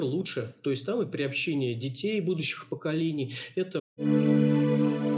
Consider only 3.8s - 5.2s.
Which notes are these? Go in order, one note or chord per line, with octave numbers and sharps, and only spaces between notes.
D3 A3 D4 B4
B4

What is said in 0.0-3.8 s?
лучше. То есть там и приобщение детей будущих поколений. Это